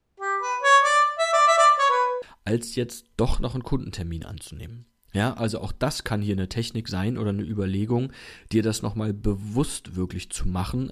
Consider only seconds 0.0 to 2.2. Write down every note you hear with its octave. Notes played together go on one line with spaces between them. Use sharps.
G4
B4
C#5
D5
E5
D5
E5
D5
C#5
B4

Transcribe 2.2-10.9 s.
als jetzt doch noch einen Kundentermin anzunehmen? Ja, also auch das kann hier eine Technik sein oder eine Überlegung, dir das nochmal bewusst wirklich zu machen.